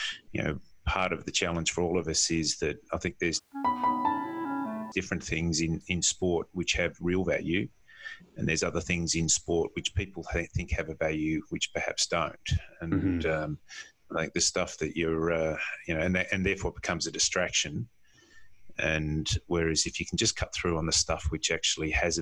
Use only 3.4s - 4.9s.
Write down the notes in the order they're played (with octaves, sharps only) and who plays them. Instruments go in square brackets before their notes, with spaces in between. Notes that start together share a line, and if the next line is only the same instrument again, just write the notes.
[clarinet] C#4
[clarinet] B3 [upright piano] B5
[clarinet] B3 [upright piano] B5
[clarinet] C#4 [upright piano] A5
[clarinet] E4
C#4
A3